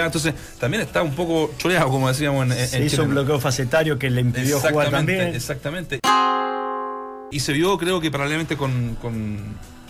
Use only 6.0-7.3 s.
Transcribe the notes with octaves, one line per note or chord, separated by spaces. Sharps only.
C4 F#4 G#4 C5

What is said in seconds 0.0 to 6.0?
Entonces, también está un poco choreado, como decíamos en, en Se hizo Chile. un bloqueo facetario que le impidió jugar Exactamente, también. exactamente.